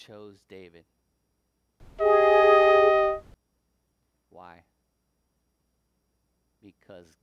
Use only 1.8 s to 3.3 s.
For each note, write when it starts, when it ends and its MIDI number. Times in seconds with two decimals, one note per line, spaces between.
2.01 3.13 67
2.01 2.88 68
2.01 3.15 75